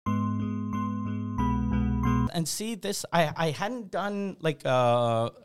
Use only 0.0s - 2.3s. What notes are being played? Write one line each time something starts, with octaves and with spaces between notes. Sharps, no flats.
G#2 G#3 B3 C6
G#2 G#3 B3
G#2 G#3 B3 C6
G#2 G#3 B3
C2 B2 G#3 B3 B5
C2 B2 G#3 B3
B2 G#3 B3 C6